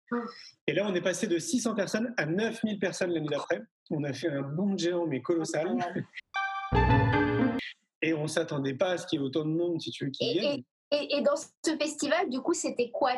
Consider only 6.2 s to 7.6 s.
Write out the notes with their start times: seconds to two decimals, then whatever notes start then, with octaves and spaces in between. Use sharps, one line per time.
6.34 G5 D6
6.72 B1 F#2 G#4 A5
6.89 G2 A#2 C#3 B4 A5
7.12 D4 G#4 G6
7.39 A#3 C4